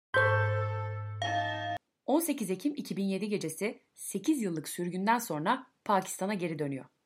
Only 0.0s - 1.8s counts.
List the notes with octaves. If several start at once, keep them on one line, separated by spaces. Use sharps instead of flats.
G#2 A4 C5 C#6 G6
D#4 F5 A5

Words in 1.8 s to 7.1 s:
18 Ekim 2007 gecesi 8 yıllık sürgünden sonra Pakistan'a geri dönüyor.